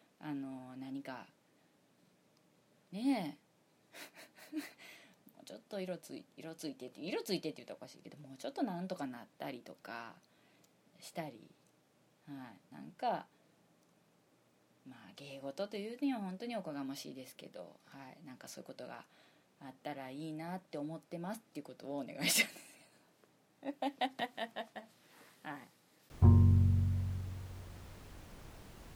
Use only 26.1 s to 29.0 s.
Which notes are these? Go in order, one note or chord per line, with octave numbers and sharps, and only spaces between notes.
F#1 A#2